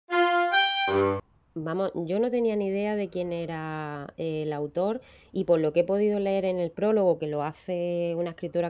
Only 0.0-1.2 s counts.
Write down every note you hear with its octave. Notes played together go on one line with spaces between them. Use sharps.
F4
G5
G2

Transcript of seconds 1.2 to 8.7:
Vamos, yo no tenía ni idea de quién era eh, el autor y por lo que he podido leer en el prólogo, que lo hace una escritora